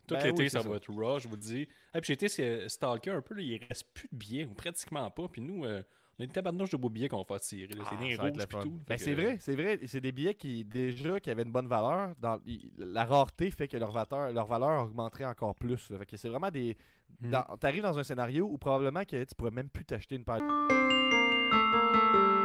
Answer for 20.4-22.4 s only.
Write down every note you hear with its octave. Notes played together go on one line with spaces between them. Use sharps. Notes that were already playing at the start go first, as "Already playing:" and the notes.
Already playing: D4
D6
C4 C7
F7
A#3 C7
F7
A3 E6
A#3 E6
A3 E6
G3 E6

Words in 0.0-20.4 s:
Tout Ben l'été, oui, ça va être raw, je vous le dis. Et puis j'ai été c'est- stalker un peu, là, il reste plus de billets, ou pratiquement pas. Puis nous, euh, on a une tabarnouche de beaux billets qu'on va faire tirer. là. C'est Ah, des va rouges tout. Ben, que, c'est vrai, c'est vrai. C'est des billets qui, déjà, qui avaient une bonne valeur. Dans, la rareté fait que leur valeur, leur valeur augmenterait encore plus. là. Fait que c'est vraiment des. Dans- T'arrives dans un scénario où probablement que tu pourrais même plus t'acheter une paire